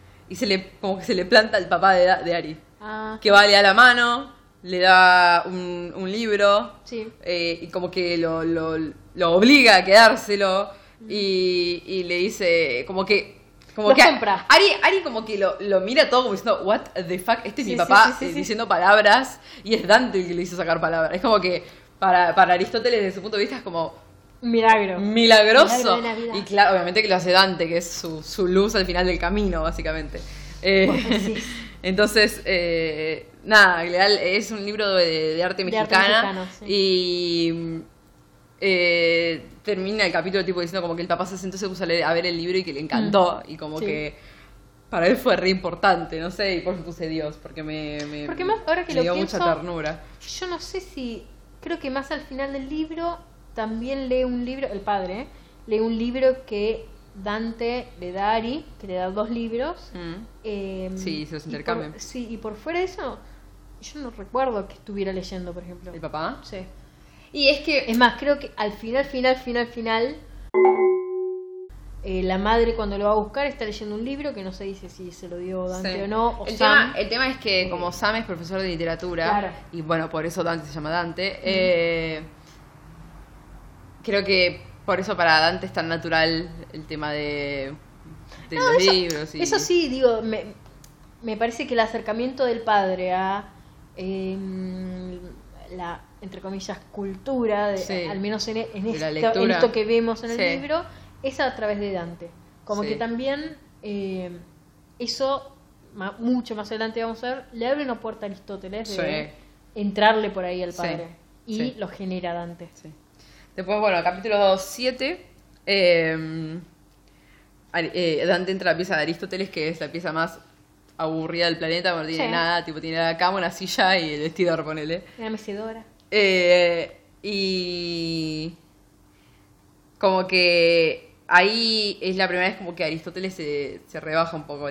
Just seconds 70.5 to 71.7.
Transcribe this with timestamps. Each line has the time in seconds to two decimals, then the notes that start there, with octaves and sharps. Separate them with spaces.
70.54 F#4
70.65 G5
70.75 F#4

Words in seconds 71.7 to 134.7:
eh, la madre cuando lo va a buscar está leyendo un libro que no se dice si se lo dio Dante Sí. o no. O el, Sam. tema, el tema es que Eh, como Sam es profesor de literatura Claro. y bueno por eso Dante se llama Dante eh, creo que por eso para Dante es tan natural el tema de, de No, los eso, libros y eso sí, digo, me, me parece que el acercamiento del padre a em, la, entre comillas, cultura, de- Sí. al menos en, la esto, en esto que vemos en el Sí. libro, es a través de Dante. Como Sí. que también eh, eso, ma- mucho más adelante vamos a ver, le abre una puerta a Aristóteles de entrarle por ahí al padre. Y lo genera Dante. Después, bueno, capítulo 7. eh, Ari- eh, Dante entra a la pieza de Aristóteles, que es la pieza más aburrida del planeta, no tiene Sí. nada, tipo tiene la cama, una silla y el vestidor, ponele. Una mecedora. Eh, y como que ahí es la primera vez como que Aristóteles se, se rebaja un poco,